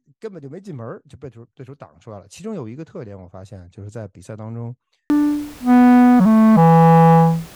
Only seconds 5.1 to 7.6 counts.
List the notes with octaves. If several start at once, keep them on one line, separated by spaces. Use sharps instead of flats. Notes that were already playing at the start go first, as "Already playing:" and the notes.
Already playing: D4
B3
F#3
A3
E3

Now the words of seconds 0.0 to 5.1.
根本就没进门就被对手对手挡出来了。其中有一个特点，我发现就是在比赛当中，